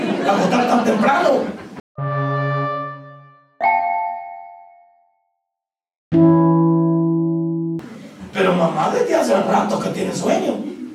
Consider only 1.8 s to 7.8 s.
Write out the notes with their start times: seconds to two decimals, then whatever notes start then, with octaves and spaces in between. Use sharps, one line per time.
1.98 C#3 D5
3.61 E5 F5 G5 A5
6.12 E3 C#4 E4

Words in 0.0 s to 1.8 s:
acostar tan temprano.